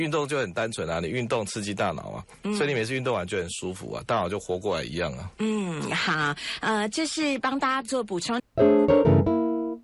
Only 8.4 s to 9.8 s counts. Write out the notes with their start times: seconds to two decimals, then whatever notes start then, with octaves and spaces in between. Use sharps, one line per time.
8.58 A3 D4 G#4 C5 C#5 E5
8.88 D4 A4 A#4 C5 C#5
9.05 G2 C#3 E3 A3 A#4
9.26 A#3 E4